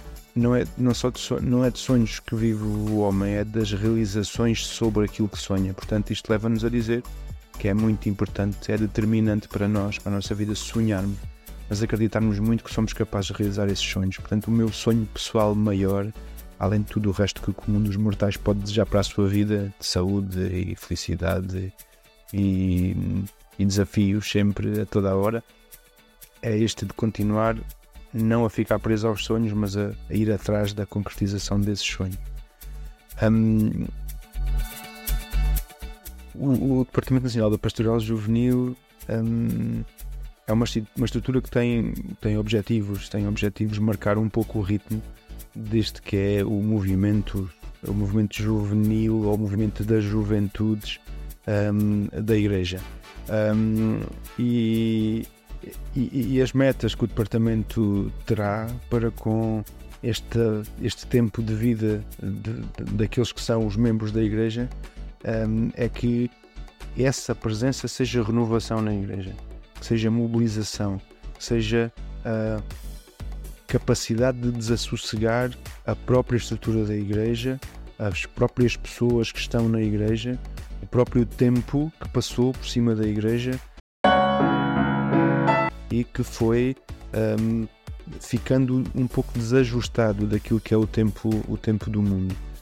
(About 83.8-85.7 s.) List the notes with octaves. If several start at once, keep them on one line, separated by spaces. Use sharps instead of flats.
C#2 C#5 F#5
C#3 E3
C#2
C#3 E3
E5 A5